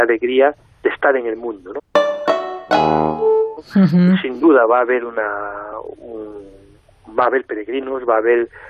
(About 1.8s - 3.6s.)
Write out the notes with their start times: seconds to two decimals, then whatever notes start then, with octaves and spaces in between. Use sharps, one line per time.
1.95 D5
2.28 F#4 E5
2.71 D#2 G#4 E5 F#5
3.21 A4